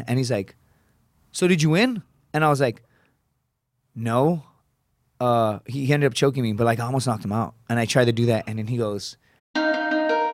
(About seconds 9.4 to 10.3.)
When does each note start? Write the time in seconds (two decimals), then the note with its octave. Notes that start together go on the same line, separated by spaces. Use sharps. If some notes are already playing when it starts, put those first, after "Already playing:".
9.55 D#4 F5
9.74 D#4
9.91 D#4
10.09 A#4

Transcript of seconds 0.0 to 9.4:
And he's like, "So did you win?" And I was like, "No." Uh, he, he ended up choking me, but like I almost knocked him out. And I tried to do that, and then he goes,